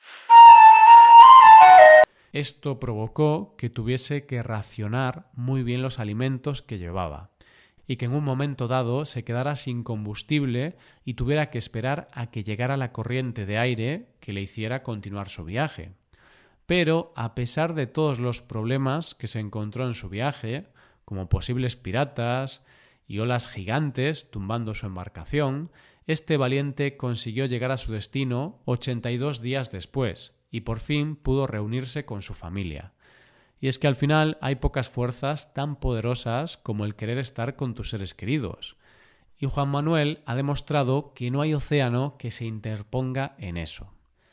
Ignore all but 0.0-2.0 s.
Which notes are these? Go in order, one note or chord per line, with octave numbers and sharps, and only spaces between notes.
A#5
A5
A#5
A#5
C6
A5
F#5
D#5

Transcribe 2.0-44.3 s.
Esto provocó que tuviese que racionar muy bien los alimentos que llevaba y que en un momento dado se quedara sin combustible y tuviera que esperar a que llegara la corriente de aire que le hiciera continuar su viaje. Pero, a pesar de todos los problemas que se encontró en su viaje, como posibles piratas y olas gigantes tumbando su embarcación, este valiente consiguió llegar a su destino 82 días después, y por fin pudo reunirse con su familia. Y es que al final hay pocas fuerzas tan poderosas como el querer estar con tus seres queridos. Y Juan Manuel ha demostrado que no hay océano que se interponga en eso.